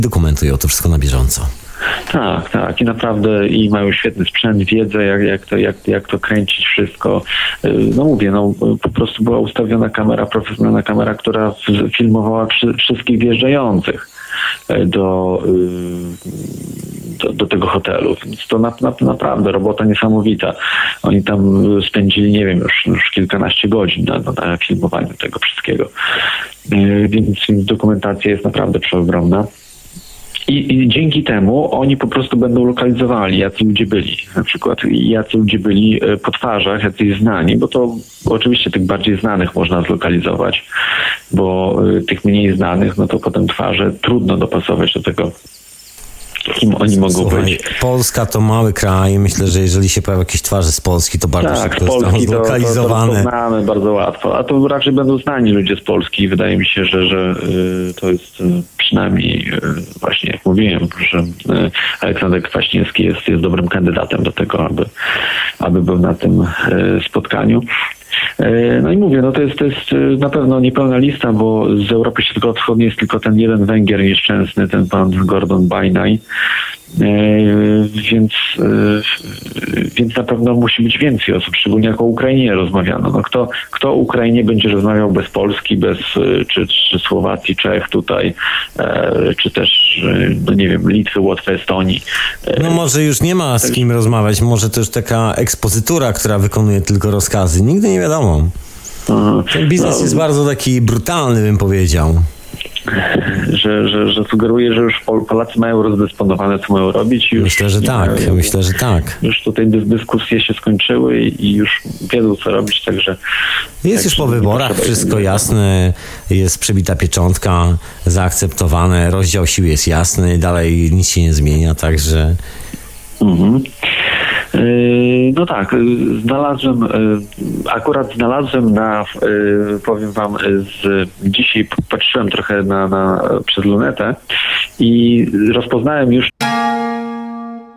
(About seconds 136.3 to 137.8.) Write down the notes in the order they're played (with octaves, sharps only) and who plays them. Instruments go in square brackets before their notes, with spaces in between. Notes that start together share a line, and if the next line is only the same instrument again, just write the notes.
[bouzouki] A#3 G#5